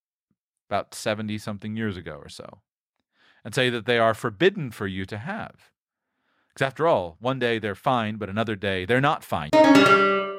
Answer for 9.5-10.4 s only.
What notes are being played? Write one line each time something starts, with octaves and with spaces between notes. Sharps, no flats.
D#4
C#4
G3
G3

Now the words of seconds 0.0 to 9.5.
about 70 something years ago or so, and say that they are forbidden for you to have. Because after all, one day they're fine, but another day they're not fine.